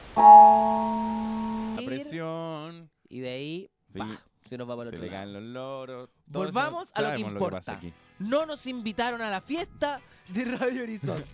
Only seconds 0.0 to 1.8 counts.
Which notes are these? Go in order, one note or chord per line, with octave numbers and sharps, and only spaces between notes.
A3 G#5 A#5